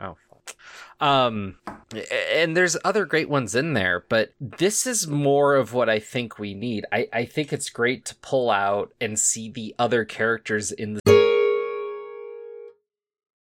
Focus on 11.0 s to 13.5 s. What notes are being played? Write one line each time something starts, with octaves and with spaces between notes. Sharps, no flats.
G#4 A#4 C#5